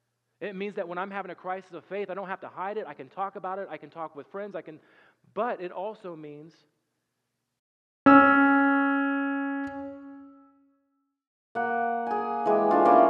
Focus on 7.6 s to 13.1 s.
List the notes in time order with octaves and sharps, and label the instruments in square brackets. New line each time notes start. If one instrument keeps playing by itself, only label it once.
[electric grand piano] C#4 E6
[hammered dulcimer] A#3 F#5
G#4 G#5
E3 G#3 G4
A3 D4 F4
E3 A#3 C#4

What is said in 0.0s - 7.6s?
It means that when I'm having a crisis of faith, I don't have to hide it. I can talk about it. I can talk with friends. I can, but it also means